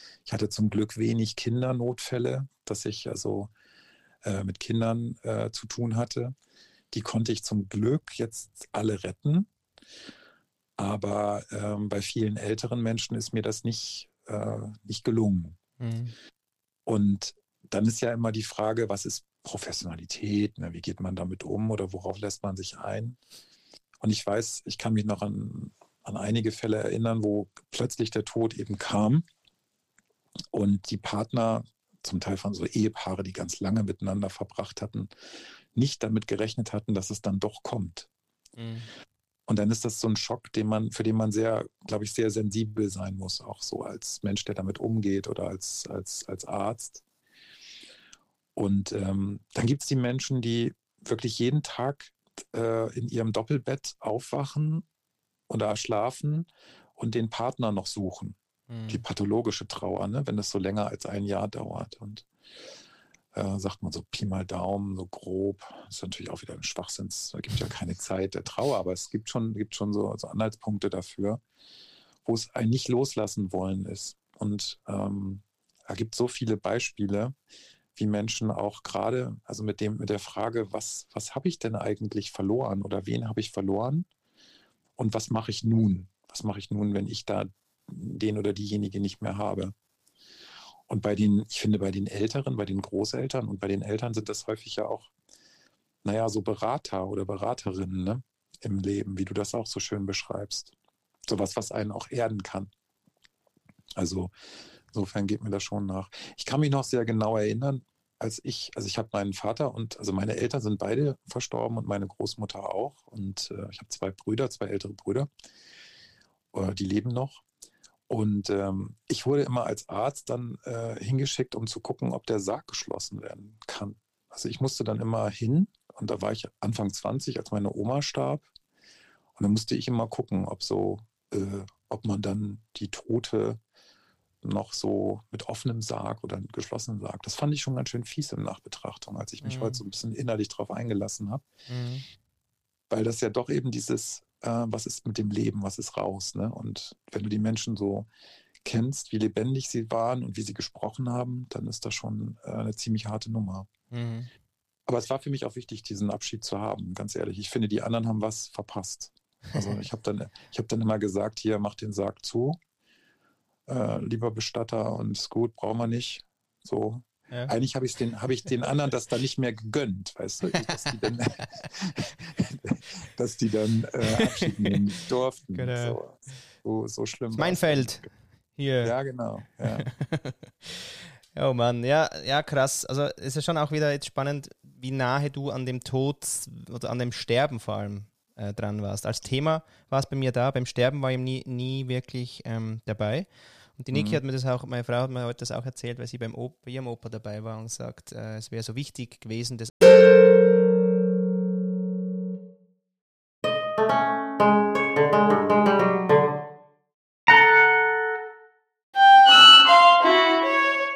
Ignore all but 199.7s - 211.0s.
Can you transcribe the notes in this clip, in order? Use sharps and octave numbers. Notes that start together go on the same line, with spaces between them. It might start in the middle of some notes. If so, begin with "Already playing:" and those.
F#3 A4 A#4 C5
D#5
A3
C#4
G#3
C#5
D3
G#3
G2
G#3
G3
F#3
D3
A4 F#5 A#5
G5
E6 F#6
F5 C6
E4 F#4
C#5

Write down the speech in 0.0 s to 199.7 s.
Ich hatte zum Glück wenig Kindernotfälle, dass ich also äh, mit Kindern äh, zu tun hatte. Die konnte ich zum Glück jetzt alle retten. Aber ähm, bei vielen älteren Menschen ist mir das nicht, äh, nicht gelungen. Mhm. Und dann ist ja immer die Frage, was ist Professionalität? Ne? Wie geht man damit um oder worauf lässt man sich ein? Und ich weiß, ich kann mich noch an, an einige Fälle erinnern, wo plötzlich der Tod eben kam und die Partner, zum Teil von so Ehepaare, die ganz lange miteinander verbracht hatten, nicht damit gerechnet hatten, dass es dann doch kommt. Mhm. Und dann ist das so ein Schock, den man, für den man sehr, glaube ich, sehr sensibel sein muss, auch so als Mensch, der damit umgeht oder als, als, als Arzt. Und ähm, dann gibt es die Menschen, die wirklich jeden Tag äh, in ihrem Doppelbett aufwachen oder schlafen und den Partner noch suchen. Mhm. Die pathologische Trauer, ne? wenn das so länger als ein Jahr dauert. Und äh, sagt man so Pi mal Daumen, so grob. Das ist natürlich auch wieder ein Schwachsinns. Da gibt ja keine Zeit der Trauer, aber es gibt schon, gibt schon so, so Anhaltspunkte dafür, wo es ein nicht loslassen wollen ist. Und ähm, da gibt so viele Beispiele, wie Menschen auch gerade, also mit dem, mit der Frage, was, was habe ich denn eigentlich verloren oder wen habe ich verloren und was mache ich nun? Was mache ich nun, wenn ich da den oder diejenige nicht mehr habe? Und bei den, ich finde, bei den Älteren, bei den Großeltern und bei den Eltern sind das häufig ja auch, naja, so Berater oder Beraterinnen ne, im Leben, wie du das auch so schön beschreibst. Sowas, was einen auch erden kann. Also insofern geht mir das schon nach. Ich kann mich noch sehr genau erinnern, als ich, also ich habe meinen Vater und also meine Eltern sind beide verstorben und meine Großmutter auch. Und äh, ich habe zwei Brüder, zwei ältere Brüder. Äh, die leben noch. Und ähm, ich wurde immer als Arzt dann äh, hingeschickt, um zu gucken, ob der Sarg geschlossen werden kann. Also ich musste dann immer hin und da war ich Anfang 20, als meine Oma starb. Und dann musste ich immer gucken, ob so, äh, ob man dann die Tote noch so mit offenem Sarg oder geschlossenem Sarg. Das fand ich schon ganz schön fies in Nachbetrachtung, als ich mich mhm. heute so ein bisschen innerlich drauf eingelassen habe. Mhm. Weil das ja doch eben dieses, äh, was ist mit dem Leben, was ist raus. Ne? Und wenn du die Menschen so kennst, wie lebendig sie waren und wie sie gesprochen haben, dann ist das schon äh, eine ziemlich harte Nummer. Mhm. Aber es war für mich auch wichtig, diesen Abschied zu haben, ganz ehrlich. Ich finde, die anderen haben was verpasst. Also ich habe dann, hab dann immer gesagt, hier, mach den Sarg zu, äh, lieber Bestatter und ist gut, brauchen wir nicht. So, ja. Eigentlich habe ich den, habe ich den anderen das dann nicht mehr gegönnt, weißt du, dass die dann, dass die dann äh, Abschied nehmen durften. Genau. So, so, so schlimm. Mein Feld. Hier. Ja, genau. Ja. oh Mann, ja, ja, krass. Also es ist schon auch wieder jetzt spannend, wie nahe du an dem Tod oder an dem Sterben vor allem äh, dran warst. Als Thema war es bei mir da, beim Sterben war ich nie, nie wirklich ähm, dabei. Und die Niki mhm. hat mir das auch, meine Frau hat mir heute das auch erzählt, weil sie beim Opa, bei ihrem Opa dabei war und sagt, äh, es wäre so wichtig gewesen, das